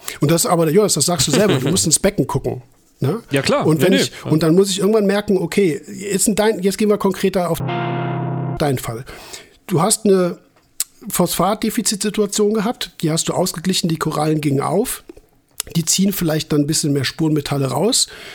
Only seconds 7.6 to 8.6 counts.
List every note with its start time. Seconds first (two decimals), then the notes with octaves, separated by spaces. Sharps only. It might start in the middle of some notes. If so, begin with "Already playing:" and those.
Already playing: C3 E3
7.68 F4 F5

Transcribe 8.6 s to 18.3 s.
deinen Fall. Du hast eine Phosphatdefizitsituation gehabt, die hast du ausgeglichen, die Korallen gingen auf. Die ziehen vielleicht dann ein bisschen mehr Spurenmetalle raus.